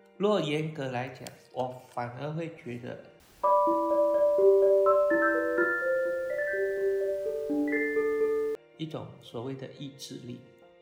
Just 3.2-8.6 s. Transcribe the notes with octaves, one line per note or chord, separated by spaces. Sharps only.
D5 B5 D6
E4
D5
D5
G4
D5
D5 C6 E6
E4 A6
E6 G6
B4
F4 F6 A6
C5
F4
D5 B6
A6
G6 B6
G4
G4
D5
A4
D4
B6
A4 A6 C7
A4
A4